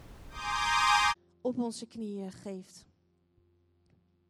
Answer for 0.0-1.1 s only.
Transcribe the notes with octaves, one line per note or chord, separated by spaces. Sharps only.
G#5 A#5 C6 D6 D#6 G6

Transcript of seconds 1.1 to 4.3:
op onze knieën geeft.